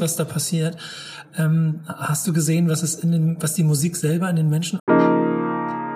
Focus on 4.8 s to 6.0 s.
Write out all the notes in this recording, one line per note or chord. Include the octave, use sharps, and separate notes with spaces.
C#3 F3 A#3 D#4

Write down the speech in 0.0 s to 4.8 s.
was da passiert. Ähm, hast du gesehen, was es in den, was die Musik selber in den Menschen